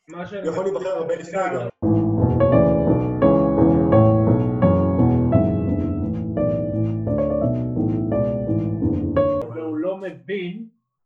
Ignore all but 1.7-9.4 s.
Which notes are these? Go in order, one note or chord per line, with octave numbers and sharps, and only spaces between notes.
A1 G#2 E3
F#1 E2 B2
C#5
D2 C#3 E3 D5
B1 B2
C#2 C#3 E3 C#5
E1 E2 C#3 E3
A1 A2 E3 C#5
B1 B2
F#1 F#2 C#3 E3 C#5
E1 E2 B2
G#1 F#2 C#3 E3 E5
F#1 E2 D3
A1 A2 E3
B1 A2 E3 D5
A1 A2 E3
D2 D3 D5
C#5
D5
B1 B2 E5
B1 A2 E3
C#2 B2 D5
A1 G#2 E3
F#1 E2 D3
D3 C#5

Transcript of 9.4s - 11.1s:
והוא לא מבין,